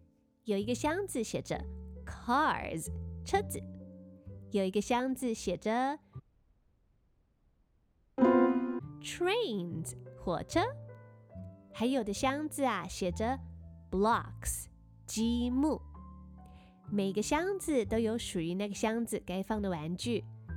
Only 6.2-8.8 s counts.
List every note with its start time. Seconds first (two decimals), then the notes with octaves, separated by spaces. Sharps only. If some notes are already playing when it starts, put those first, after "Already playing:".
8.18 C4
8.21 B3
8.24 F4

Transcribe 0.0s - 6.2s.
有一个箱子写着 cars 车子，有一个箱子写着